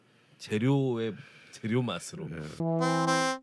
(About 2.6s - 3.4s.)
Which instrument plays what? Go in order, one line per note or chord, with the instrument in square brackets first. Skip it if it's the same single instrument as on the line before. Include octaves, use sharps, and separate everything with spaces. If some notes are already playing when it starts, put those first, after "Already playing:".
Already playing: [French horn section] E3
[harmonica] C4
C4